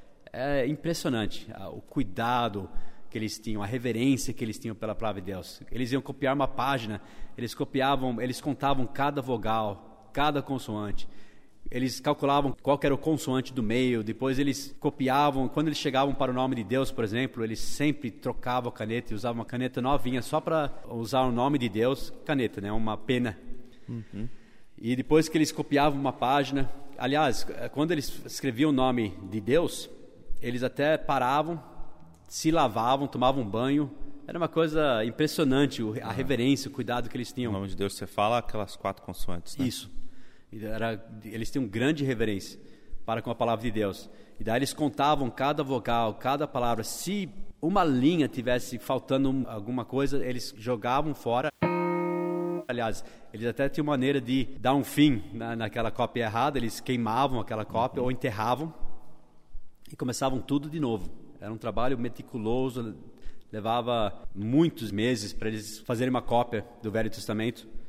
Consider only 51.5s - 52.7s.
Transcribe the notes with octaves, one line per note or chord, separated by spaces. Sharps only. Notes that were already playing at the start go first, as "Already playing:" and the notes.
F3 D#4